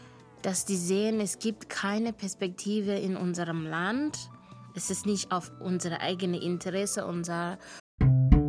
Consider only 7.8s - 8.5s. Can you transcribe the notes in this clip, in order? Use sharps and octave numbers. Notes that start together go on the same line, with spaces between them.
C3
D3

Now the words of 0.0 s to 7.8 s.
dass die sehen, es gibt keine Perspektive in unserem Land. Es ist nicht auf unsere eigene Interesse, unsere